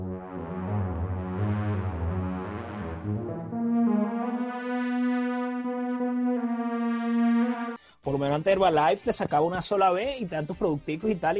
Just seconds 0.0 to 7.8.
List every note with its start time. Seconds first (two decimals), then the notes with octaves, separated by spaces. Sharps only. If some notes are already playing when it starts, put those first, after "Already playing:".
Already playing: F#2
0.37 E2
0.50 F#2
0.68 G#2
0.80 F#2
0.91 E2
1.03 F#2
1.38 G#2
1.74 F#2
1.92 E2
2.10 F#2
2.45 G#2
2.57 A#2
2.69 G#2
2.81 E2
3.04 G#2
3.16 A#2
3.29 E3
3.52 A#3
3.87 G#3
4.04 A#3
4.22 B3
5.64 B3
6.00 B3
6.36 A#3
7.42 B3
7.55 A#3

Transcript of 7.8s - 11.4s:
Por lo menos antes Herbalife te sacaba una sola vez y tus producticos y tal,